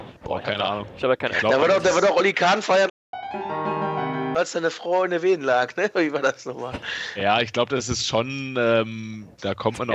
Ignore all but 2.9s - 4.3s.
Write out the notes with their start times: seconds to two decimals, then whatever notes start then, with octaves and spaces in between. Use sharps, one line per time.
3.13 F#5
3.23 G5
3.31 G3 G#5
3.41 A5
3.49 D#3 A#5
3.65 G3 G#5
3.81 G3 G5
3.97 C3 F#5
4.13 C3 G5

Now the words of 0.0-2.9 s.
Boah, keine Ahnung. Ich habe ja keine glaub, Da war das doch, da war doch Olli Kahn feiern,